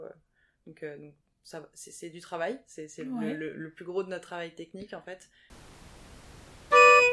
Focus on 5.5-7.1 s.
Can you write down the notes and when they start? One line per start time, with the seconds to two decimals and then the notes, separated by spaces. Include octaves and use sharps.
6.72 B4 D5 D#7